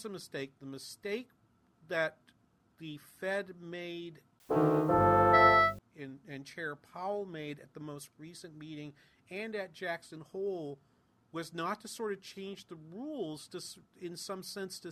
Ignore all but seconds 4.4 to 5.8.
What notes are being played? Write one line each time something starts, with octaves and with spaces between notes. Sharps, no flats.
D2 D3 D#3
G1 F3 A4
E5